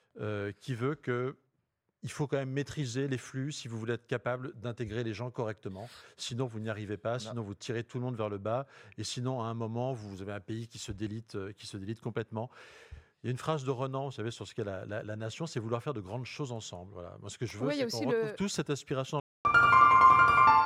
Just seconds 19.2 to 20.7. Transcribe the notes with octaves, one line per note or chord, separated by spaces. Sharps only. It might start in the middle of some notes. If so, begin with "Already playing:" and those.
D6
F6
D6
C6
D6
C6
C6
D6
F6
D6
C6
A5